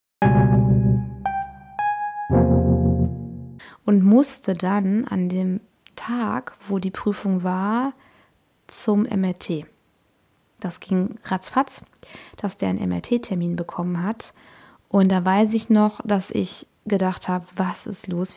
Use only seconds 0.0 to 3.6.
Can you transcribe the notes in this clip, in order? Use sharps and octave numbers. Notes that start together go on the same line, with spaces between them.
C#2 B2 G3 G#5
G5
G#5
E2 C3 F3 A#3